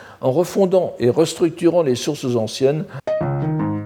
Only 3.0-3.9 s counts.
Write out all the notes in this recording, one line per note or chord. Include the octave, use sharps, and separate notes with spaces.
D#5
C#2
D#3
G#2